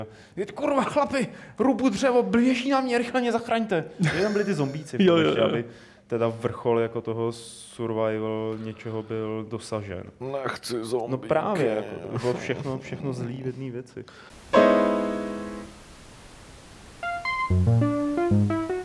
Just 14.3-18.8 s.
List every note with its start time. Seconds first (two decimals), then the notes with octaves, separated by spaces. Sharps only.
14.53 G#3 B3 D#4 E4 C5 C#5
17.03 F5
17.25 C6
17.50 F#2
17.67 A#2
17.81 D4
18.17 F4
18.31 G#2
18.50 E4
18.69 F#4